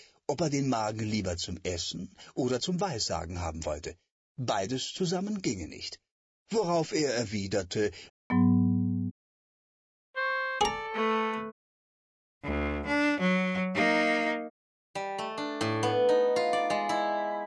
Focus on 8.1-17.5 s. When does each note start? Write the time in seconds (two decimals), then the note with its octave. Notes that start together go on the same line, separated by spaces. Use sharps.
8.30 G#2 F#3 B3
10.16 C5 C#6
10.61 G#4 A4 D5 A#5
10.94 A3 B4
12.43 D2
12.86 D4
13.20 F#3
13.74 A#3 D#4
14.95 G3
15.18 A3
15.38 D4
15.61 A2
15.83 B3
16.09 D#4
16.36 F4
16.53 D5
16.70 G#3
16.89 E4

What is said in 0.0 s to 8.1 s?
ob er den Magen lieber zum Essen oder zum Weissagen haben wollte. Beides zusammen ginge nicht. Worauf er erwiderte,